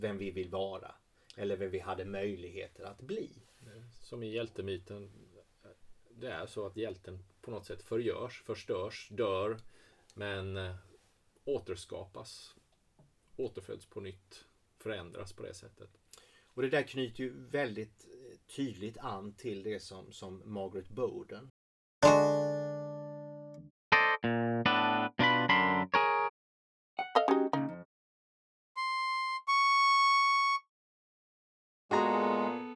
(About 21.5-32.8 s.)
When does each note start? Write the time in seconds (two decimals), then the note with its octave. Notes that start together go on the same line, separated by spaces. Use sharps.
22.03 D3 G#3 D4 F#4
23.92 A4 C5 D5 D#5
24.24 A#2
24.66 A2 B3 D4 A4 B4
25.19 B2 D4 F4 B4 B5
25.49 F#2 D3 D4 A#4 B5 C6
25.94 G#4 A#4 C#5
26.99 F#5
27.15 A4 D#5 F5
27.28 G#3 C#4 D#4 F#4 G4
27.53 A#2 C#3 D#4
27.69 F2
28.77 C6
29.48 C#6
31.91 A#2 G#3 B3 F#4 G#4 A4 A#5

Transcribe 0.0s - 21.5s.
Vem vi vill vara. Eller vem vi hade möjligheter att bli. Som i hjältemyten. Det är så att hjälten på något sätt förgörs, förstörs, dör. Men eh, återskapas. Återföds på nytt. Förändras på det sättet. Och det där knyter ju väldigt eh, tydligt an till det som, som Margaret Bowden